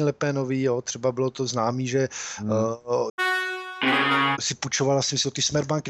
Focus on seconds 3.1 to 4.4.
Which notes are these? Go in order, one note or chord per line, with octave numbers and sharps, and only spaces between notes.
F#4
C3 F#4
C#3 G#4
A#4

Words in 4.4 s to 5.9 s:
si půjčovala si ty Smerbanky,